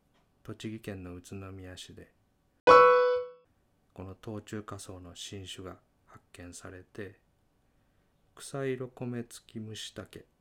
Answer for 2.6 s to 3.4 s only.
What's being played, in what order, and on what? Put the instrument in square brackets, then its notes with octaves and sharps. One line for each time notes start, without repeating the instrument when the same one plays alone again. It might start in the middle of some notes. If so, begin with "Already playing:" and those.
[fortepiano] B4 C#6 E6